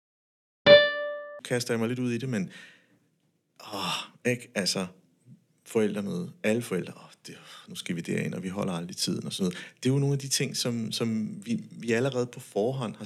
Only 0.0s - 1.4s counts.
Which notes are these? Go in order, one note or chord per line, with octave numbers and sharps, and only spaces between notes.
D5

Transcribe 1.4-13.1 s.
kaster jeg mig lidt ud i det, men åh, ikke? Altså, forældremøde, alle forældre, oh, det, nu skal vi derind, og vi holder aldrig tiden og sådan noget. Det er jo nogle af de ting, som, som vi, vi allerede på forhånd har